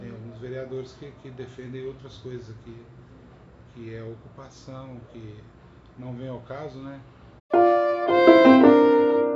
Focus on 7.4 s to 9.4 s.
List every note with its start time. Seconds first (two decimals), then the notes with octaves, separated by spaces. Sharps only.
7.53 F4 D5
8.08 F4 C5
8.27 E4
8.45 C4
8.63 D4 A#4